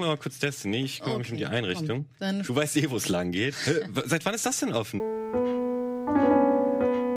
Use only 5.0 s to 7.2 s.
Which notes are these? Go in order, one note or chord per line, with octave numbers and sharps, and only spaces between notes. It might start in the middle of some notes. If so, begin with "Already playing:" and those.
Already playing: A3
B3
D4
C#4
B3
C#4
B3